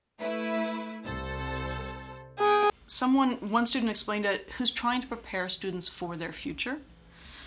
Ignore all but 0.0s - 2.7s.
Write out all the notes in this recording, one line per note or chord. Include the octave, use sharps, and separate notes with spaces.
A3 E4 B4
C2 A4 C5
B3 G#4 G5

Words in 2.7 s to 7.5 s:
someone, one student explained it, who's trying to prepare students for their future.